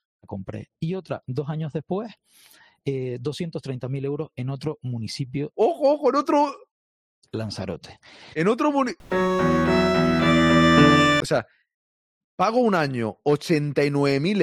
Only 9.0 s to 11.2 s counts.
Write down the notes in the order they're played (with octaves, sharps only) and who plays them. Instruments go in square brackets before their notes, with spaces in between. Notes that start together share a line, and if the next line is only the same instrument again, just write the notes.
[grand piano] F#3 [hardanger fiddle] C#5
[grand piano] E2
[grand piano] F#3 [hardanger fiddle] E5
[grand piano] E2
[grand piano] E2 [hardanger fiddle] D5
[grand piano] E2
D3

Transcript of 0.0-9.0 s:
la compré. Y otra, dos años después, eh, 230.000 euros en otro municipio. Ojo, ojo, en otro, Lanzarote. en otro municipio,